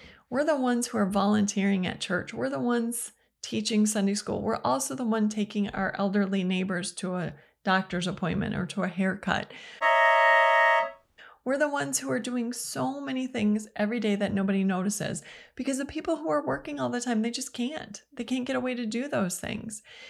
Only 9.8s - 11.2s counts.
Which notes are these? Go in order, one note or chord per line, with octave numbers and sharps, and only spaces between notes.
C#5 D#5 E5 A#5